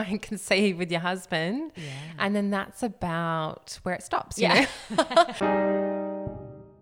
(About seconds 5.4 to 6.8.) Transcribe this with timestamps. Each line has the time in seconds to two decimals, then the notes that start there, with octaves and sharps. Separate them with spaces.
5.41 G3 D#4 G#4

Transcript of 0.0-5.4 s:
and conceive with your husband. Yeah. And then that's about where it stops. You Yeah. know?